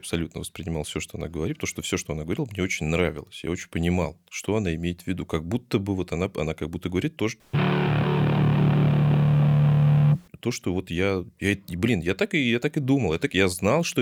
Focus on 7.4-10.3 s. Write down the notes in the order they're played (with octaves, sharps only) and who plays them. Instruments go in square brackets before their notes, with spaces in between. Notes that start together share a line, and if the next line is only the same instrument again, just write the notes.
[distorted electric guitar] D2 F#3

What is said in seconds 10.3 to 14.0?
то что вот я, я, блин, я так, и, я так и думал, я, так, я знал, что